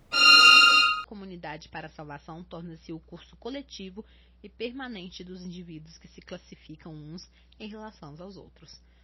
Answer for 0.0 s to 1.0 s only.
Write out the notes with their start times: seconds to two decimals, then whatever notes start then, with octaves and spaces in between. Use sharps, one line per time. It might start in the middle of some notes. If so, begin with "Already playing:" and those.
0.18 D#6 F6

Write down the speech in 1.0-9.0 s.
comunidade para a salvação torna-se o curso coletivo e permanente dos indivíduos que se classificam uns em relação aos outros